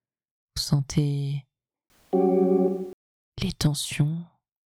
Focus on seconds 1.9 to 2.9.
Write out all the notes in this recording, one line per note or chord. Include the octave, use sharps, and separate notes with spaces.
F#3 G3 C#4 F#4 G4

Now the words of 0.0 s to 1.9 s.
Vous sentez